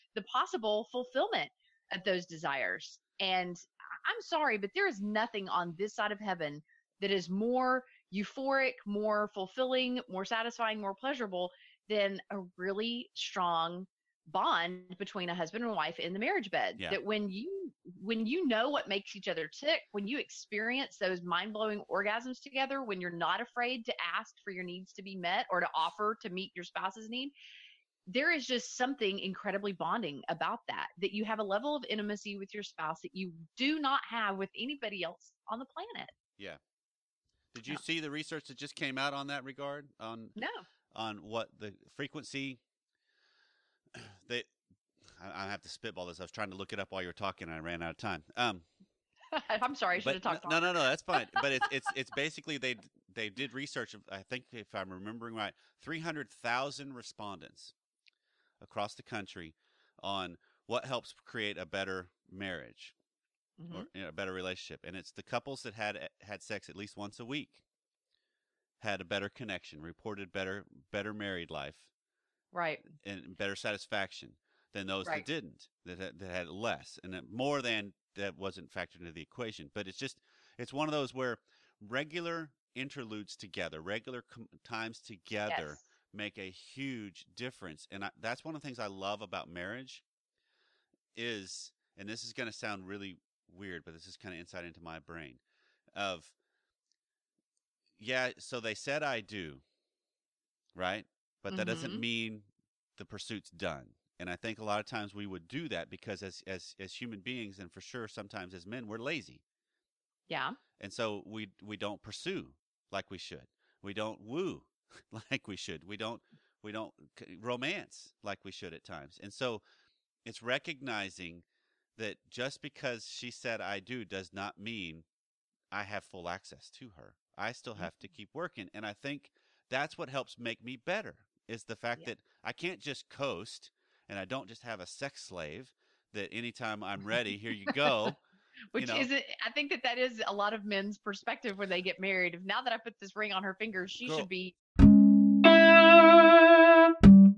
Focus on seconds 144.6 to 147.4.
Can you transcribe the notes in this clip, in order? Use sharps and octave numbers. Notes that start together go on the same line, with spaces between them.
G#3 C#4
E4
G3